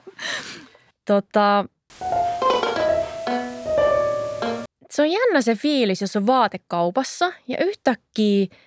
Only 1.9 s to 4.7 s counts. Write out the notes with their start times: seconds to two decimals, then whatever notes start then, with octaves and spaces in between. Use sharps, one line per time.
2.01 F#5
2.12 F5
2.42 C5
2.50 B4
2.63 A#4
2.76 E4 D#5
2.88 E5
3.27 B3
3.66 D#5
3.78 D5
3.91 C#5
4.42 A#3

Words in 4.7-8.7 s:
se on jännä se fiilis, jos on vaatekaupassa ja yhtäkkiä